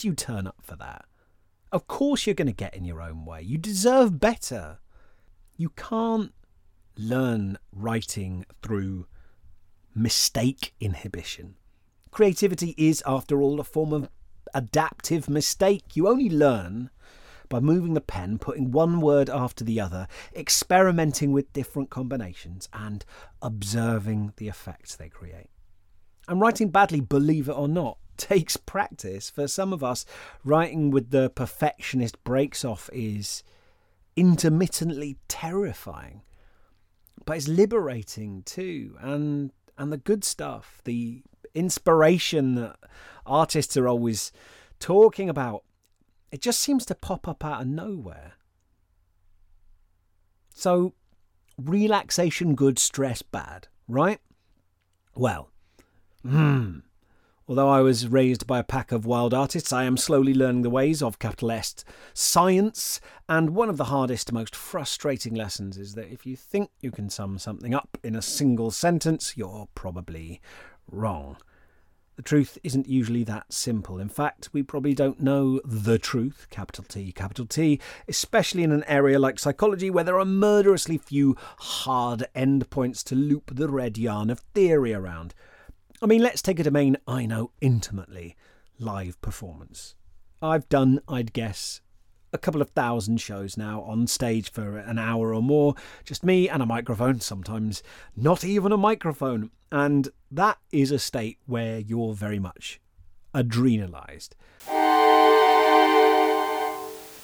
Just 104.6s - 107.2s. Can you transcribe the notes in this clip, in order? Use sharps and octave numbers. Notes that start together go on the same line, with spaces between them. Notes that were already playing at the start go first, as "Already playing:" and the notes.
D#4 G4 A4 F#5 C6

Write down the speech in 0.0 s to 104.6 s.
you turn up for that? Of course, you're going to get in your own way. You deserve better. You can't learn writing through mistake inhibition. Creativity is, after all, a form of adaptive mistake. You only learn by moving the pen, putting one word after the other, experimenting with different combinations, and observing the effects they create. And writing badly, believe it or not, takes practice. For some of us, writing with the perfectionist brakes off is intermittently terrifying. But it's liberating too. And and the good stuff, the inspiration that artists are always talking about, it just seems to pop up out of nowhere. So, relaxation good, stress bad, right? Well, Hmm. Although I was raised by a pack of wild artists, I am slowly learning the ways of capital S science. And one of the hardest, most frustrating lessons is that if you think you can sum something up in a single sentence, you're probably wrong. The truth isn't usually that simple. In fact, we probably don't know the truth, capital T, capital T, especially in an area like psychology where there are murderously few hard endpoints to loop the red yarn of theory around. I mean, let's take a domain I know intimately live performance. I've done, I'd guess, a couple of thousand shows now on stage for an hour or more, just me and a microphone, sometimes not even a microphone. And that is a state where you're very much adrenalized.